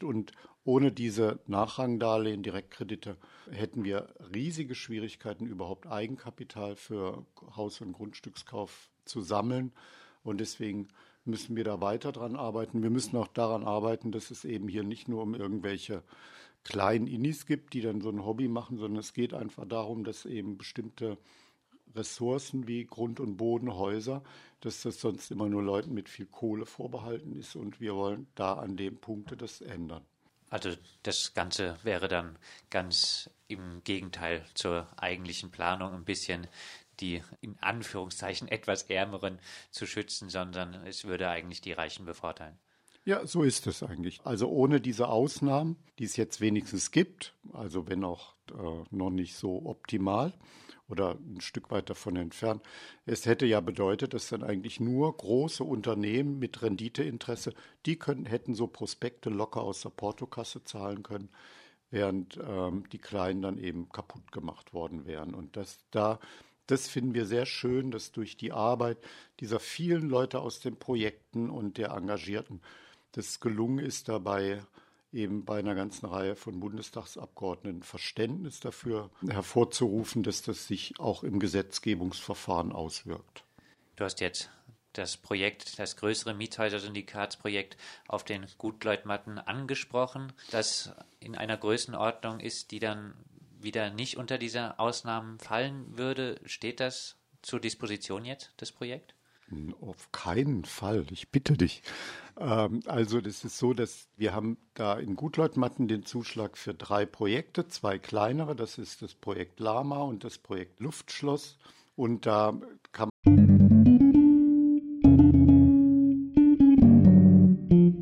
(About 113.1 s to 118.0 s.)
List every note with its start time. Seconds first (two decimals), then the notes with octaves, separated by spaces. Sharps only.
113.26 G2 D4
113.31 D3
113.38 G#3
113.49 G3
113.60 G3
113.71 A3
113.86 B3
114.00 C#4
114.14 D4
115.04 E2 C3 C#4
115.19 D4
115.34 C#4
115.48 C#4
116.37 D4
116.60 C#4
116.78 B3
116.82 G2 D3 A#3
117.05 F#3
117.71 F3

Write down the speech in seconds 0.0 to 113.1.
und ohne diese Nachrangdarlehen, Direktkredite, hätten wir riesige Schwierigkeiten, überhaupt Eigenkapital für Haus- und Grundstückskauf zu sammeln. Und deswegen müssen wir da weiter dran arbeiten. Wir müssen auch daran arbeiten, dass es eben hier nicht nur um irgendwelche kleinen Innis gibt, die dann so ein Hobby machen, sondern es geht einfach darum, dass eben bestimmte Ressourcen wie Grund und Boden, Häuser, dass das sonst immer nur Leuten mit viel Kohle vorbehalten ist und wir wollen da an dem Punkte das ändern. Also das Ganze wäre dann ganz im Gegenteil zur eigentlichen Planung ein bisschen die in Anführungszeichen etwas Ärmeren zu schützen, sondern es würde eigentlich die Reichen bevorteilen. Ja, so ist es eigentlich. Also ohne diese Ausnahmen, die es jetzt wenigstens gibt, also wenn auch äh, noch nicht so optimal oder ein Stück weit davon entfernt, es hätte ja bedeutet, dass dann eigentlich nur große Unternehmen mit Renditeinteresse, die können, hätten so Prospekte locker aus der Portokasse zahlen können, während ähm, die Kleinen dann eben kaputt gemacht worden wären. Und das da das finden wir sehr schön, dass durch die Arbeit dieser vielen Leute aus den Projekten und der Engagierten das gelungen ist, dabei eben bei einer ganzen Reihe von Bundestagsabgeordneten Verständnis dafür hervorzurufen, dass das sich auch im Gesetzgebungsverfahren auswirkt. Du hast jetzt das Projekt, das größere Miethäuser-Syndikatsprojekt auf den Gutleutmatten angesprochen, das in einer Größenordnung ist, die dann wieder nicht unter diese Ausnahmen fallen würde. Steht das zur Disposition jetzt, das Projekt? Auf keinen Fall, ich bitte dich. Ähm, also das ist so, dass wir haben da in Gutleutmatten den Zuschlag für drei Projekte, zwei kleinere, das ist das Projekt Lama und das Projekt Luftschloss. Und da kann